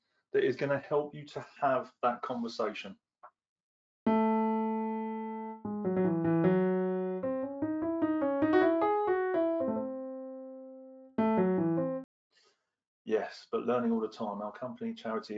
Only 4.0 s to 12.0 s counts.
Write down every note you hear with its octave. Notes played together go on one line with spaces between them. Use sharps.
A3
G#3
F#3
F#3
E3
E3
F#3
C4
C#4
D#4
E4
D#4
C#4
D#4
F#4
E4
G#4
F#4
E4
C4
A3
C4
A3
F#3
E3
C4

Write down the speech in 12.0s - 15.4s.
Yes, but learning all the time. Our company charity